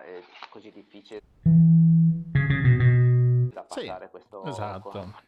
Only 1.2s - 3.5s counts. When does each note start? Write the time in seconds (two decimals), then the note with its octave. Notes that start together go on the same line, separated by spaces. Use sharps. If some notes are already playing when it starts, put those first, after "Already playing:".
1.46 E3
2.35 C#3
2.50 C#3
2.64 B2
2.80 B2